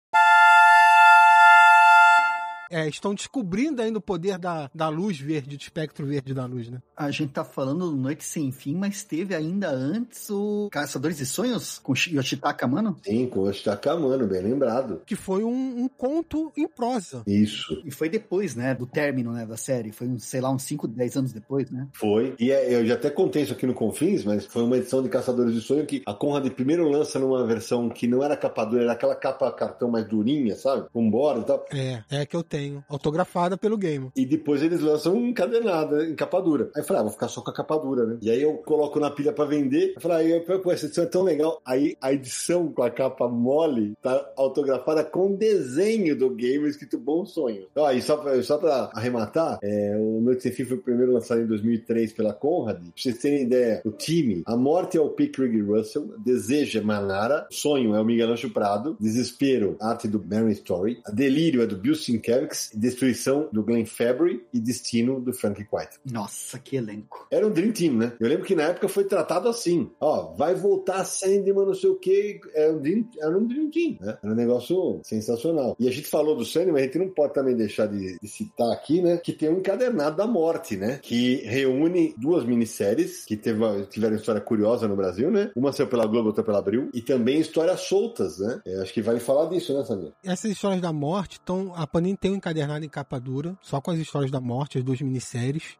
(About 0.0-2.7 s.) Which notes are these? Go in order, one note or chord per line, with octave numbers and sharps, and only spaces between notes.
F5 A5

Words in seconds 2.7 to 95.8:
É, estão descobrindo ainda o poder da, da luz verde, do espectro verde da luz, né? A gente tá falando do Noite Sem Fim, mas teve ainda antes o Caçadores de Sonhos com Yoshitaka Mano. Sim, com o Takamano, bem lembrado. Que foi um, um conto em prosa. Isso. E foi depois, né, do término, né, da série. Foi, uns, sei lá, uns 5, 10 anos depois, né? Foi. E é- eu já até contei isso aqui no Confins, mas foi uma edição de Caçadores de Sonho que a Conrad primeiro lança numa versão que não era capa dura, era aquela capa cartão mais durinha, sabe? Com borda e tal. É, é a que eu tenho. Autografada pelo game. E depois eles lançam um encadernado, em capa dura. Aí eu falei, ah, vou ficar só com a capa dura, né? E aí eu coloco na pilha pra vender. Eu falei, ah, pô, essa edição é tão legal. Aí a edição com a capa mole tá autografada com desenho do game escrito Bom Sonho. Então aí, só pra, só pra arrematar, é, o Noite Sem Fim foi o primeiro lançado em 2003 pela Conrad. Pra vocês terem ideia, o time, a morte é o P. Craig Russell, desejo é Manara, sonho é o Miguel Ancho Prado, desespero, arte do Mary Story, delírio é do Bill Sienkiewicz, destruição do Glenn Fabry e destino do Frank White. Nossa, que elenco. Era um Dream Team, né? Eu lembro que na época foi tratado assim, ó, vai voltar Sandman, não sei o que, era um Dream, era um Dream Team, né? Era um negócio sensacional. E a gente falou do Sandman, a gente não pode também deixar de, de citar aqui, né, que tem um encadernado da morte, né, que reúne duas minisséries que teve, uma- tiveram história curiosa no Brasil, né? Uma saiu pela Globo, outra pela Abril, e também histórias soltas, né? É, acho que vale falar disso, né, Samir? Essas histórias da morte, então, a Panini tem um encadernado em capa dura, só com as histórias da morte, as duas minisséries.